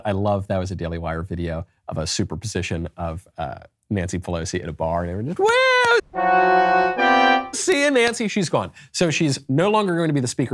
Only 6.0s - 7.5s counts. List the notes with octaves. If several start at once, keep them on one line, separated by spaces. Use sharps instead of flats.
F3 F#3 E4 F#4
B3 C4 F4 G4 D5 G5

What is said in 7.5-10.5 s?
seeing Nancy, she's gone." So she's no longer going to be the Speaker